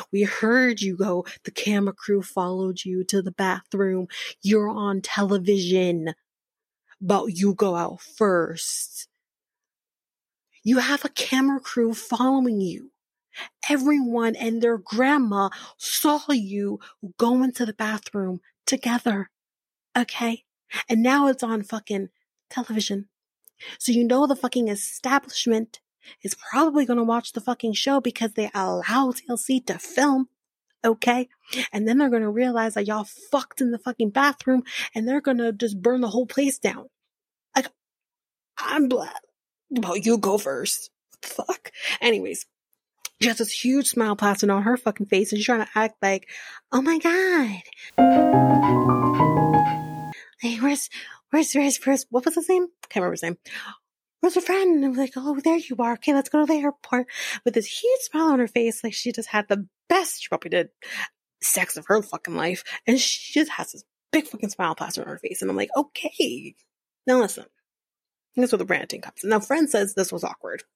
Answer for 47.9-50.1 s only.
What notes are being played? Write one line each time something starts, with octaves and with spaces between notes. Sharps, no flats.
C4 F5
D#4
C3 G#5
D4 G#5
B2 B5
C6
B2 D6
D4 C6
D#3 B5
D#3 G#5
G#5